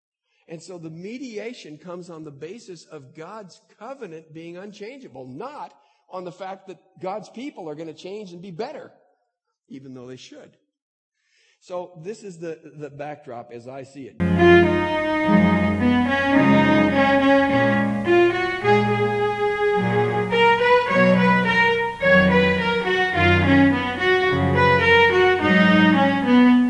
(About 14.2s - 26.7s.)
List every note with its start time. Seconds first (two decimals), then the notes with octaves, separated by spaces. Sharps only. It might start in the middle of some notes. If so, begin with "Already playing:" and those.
Already playing: F#2 F3 G#3
14.37 F4
14.65 D#4
15.22 F#2 F3 G#3
15.79 B3
16.06 C#4
16.35 F#2 C#3 F3 G#3 D#4
16.92 C#4
17.20 C#4
17.49 A#2 G#3 C#4
18.05 F4
18.33 F#4
18.62 A#2 G#3 G#4
18.91 G#4
19.74 A#2 F#3
20.31 A#4
20.59 B4
20.88 B2 F#3 C#5
21.17 B4
21.44 A#4
22.01 F2 D#3 F#3 C#5
22.30 B4
22.59 A#4
22.86 F#4
23.14 F#2 D#3 F#3 F4
23.44 C#4
23.72 B3
24.00 F#4
24.28 F#2 C#3 F3
24.56 B4
24.84 A#4
25.13 F#4
25.41 G#2 F#3 D#4
25.97 C#4
26.27 B3